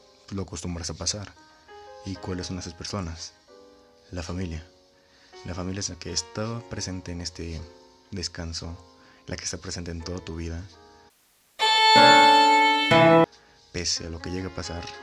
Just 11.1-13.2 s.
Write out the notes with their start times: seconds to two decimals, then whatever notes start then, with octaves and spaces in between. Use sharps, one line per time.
11.59 A4
11.95 C#4 D4
12.91 E3 B4 E5